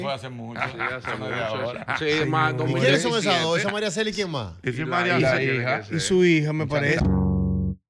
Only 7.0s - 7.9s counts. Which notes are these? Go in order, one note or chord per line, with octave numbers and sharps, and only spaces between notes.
C#2 F#2